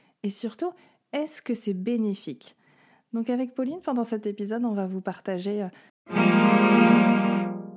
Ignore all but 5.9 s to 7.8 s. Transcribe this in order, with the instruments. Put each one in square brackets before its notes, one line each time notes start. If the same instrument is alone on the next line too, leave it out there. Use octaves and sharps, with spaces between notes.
[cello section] F3 G3 G#3 A#3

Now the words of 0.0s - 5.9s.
Et surtout, est-ce que c'est bénéfique? Donc avec Pauline, pendant cet épisode, on va vous partager euh,